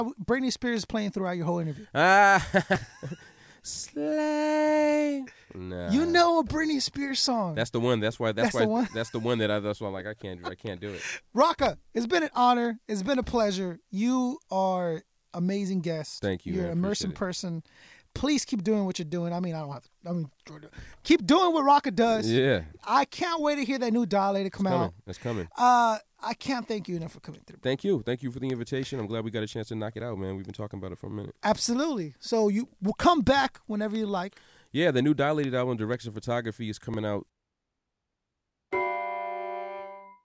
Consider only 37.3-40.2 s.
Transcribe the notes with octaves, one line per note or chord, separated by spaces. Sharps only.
G3 F#4 F5 B5 C7